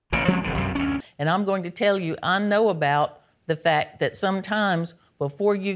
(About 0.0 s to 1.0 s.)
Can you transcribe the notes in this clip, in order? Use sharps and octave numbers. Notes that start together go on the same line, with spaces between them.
A1 A#2 C#3
F3 G#3 C4 C#4
E1 F2 D3
B1 F#2 C3
D2 C#4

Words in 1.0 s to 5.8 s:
And I'm going to tell you, I know about the fact that sometimes before you